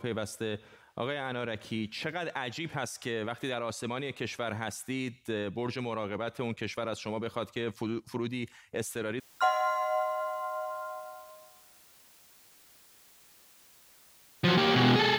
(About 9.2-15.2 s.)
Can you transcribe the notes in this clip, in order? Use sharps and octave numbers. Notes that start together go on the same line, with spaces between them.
D#5 F#5 C6 F6
F3 F#3
A#3 G4
B2 G#3
G#4 A4